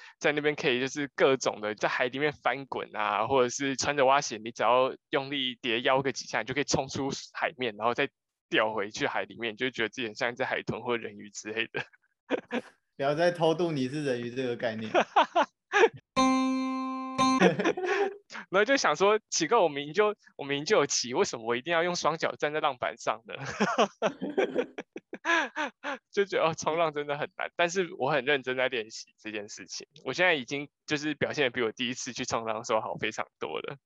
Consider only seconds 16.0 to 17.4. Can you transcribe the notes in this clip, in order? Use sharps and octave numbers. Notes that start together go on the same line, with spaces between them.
C4
C4